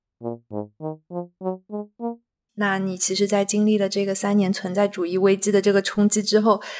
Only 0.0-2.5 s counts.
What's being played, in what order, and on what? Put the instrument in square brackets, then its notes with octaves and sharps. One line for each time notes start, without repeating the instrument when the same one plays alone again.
[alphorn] A#2
G#2
D#3
F3
F#3
G#3
A#3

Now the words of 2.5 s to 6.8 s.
那你其实，在经历了这个三年存在主义危机的这个冲击之后，